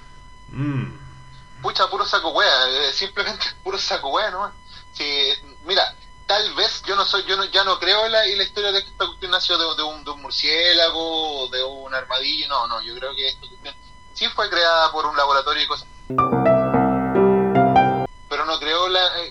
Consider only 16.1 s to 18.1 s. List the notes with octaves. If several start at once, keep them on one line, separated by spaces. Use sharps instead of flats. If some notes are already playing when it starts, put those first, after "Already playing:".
Already playing: C3
D6
C2
E5
C2
G3
C3 F5
G5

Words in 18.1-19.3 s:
pero no creo la,